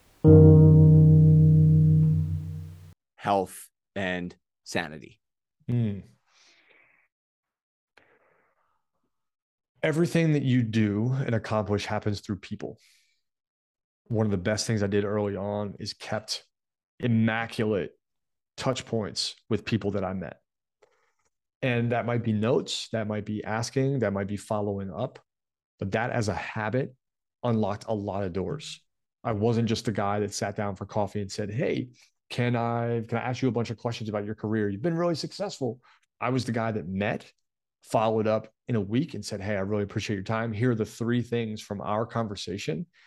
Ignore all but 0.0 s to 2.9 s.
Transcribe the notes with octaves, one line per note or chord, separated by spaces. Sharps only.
F#2 D#3